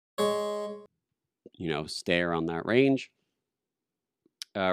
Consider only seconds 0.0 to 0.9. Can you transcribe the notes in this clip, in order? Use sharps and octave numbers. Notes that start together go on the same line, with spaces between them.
G#3 C#5